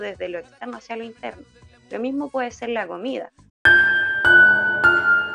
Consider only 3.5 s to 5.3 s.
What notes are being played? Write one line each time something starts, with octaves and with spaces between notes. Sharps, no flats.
G6
F#6
F6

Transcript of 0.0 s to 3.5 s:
Desde lo externo hacia lo interno. Lo mismo puede ser la comida.